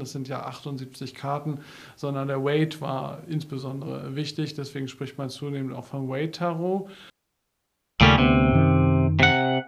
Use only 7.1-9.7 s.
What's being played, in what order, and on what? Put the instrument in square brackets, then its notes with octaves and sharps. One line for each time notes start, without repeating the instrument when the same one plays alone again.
[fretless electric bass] D#2 C#3 A3 [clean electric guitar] A#2 G3 C#4
[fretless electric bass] D2 B3 [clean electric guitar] C3
[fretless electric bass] F#2 D#3
[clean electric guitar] C3 F#5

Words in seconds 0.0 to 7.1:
Das sind ja 78 Karten, sondern der Waite war insbesondere wichtig. Deswegen spricht man zunehmend auch von Waite Tarot.